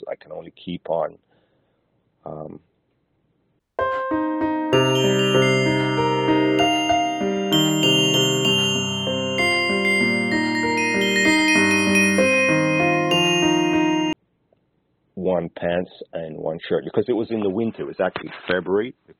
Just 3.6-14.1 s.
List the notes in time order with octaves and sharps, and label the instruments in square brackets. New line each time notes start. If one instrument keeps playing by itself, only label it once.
[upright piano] C5
D#4
D#4
[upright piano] C3 [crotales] F7
[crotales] G7
[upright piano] G3
[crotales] F7
[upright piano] C3
[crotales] C7
[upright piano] D#4
A#4
D#4
[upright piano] F5 [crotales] F7
[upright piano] F5
G3
[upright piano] D#3 [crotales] G7
[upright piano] C3 [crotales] F7
[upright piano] C3 [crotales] G7
[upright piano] G2 [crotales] F7
[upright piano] G2
C4
[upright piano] F4 [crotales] C7
[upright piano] G3
[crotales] C7
[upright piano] A#2
[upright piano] D#4 [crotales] A#6
[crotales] A#6
[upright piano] A#4
[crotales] D#7
[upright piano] G3
[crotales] G7
A#6
[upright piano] D#4 [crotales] C7
[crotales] D#7
[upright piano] G2
[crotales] D#7
[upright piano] G3
[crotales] D#7
[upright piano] C4
D#3
F4
[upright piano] F3 [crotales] F7
[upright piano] D#4
D#4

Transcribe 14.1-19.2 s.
one pants and one shirt because it was in the winter. It was actually February,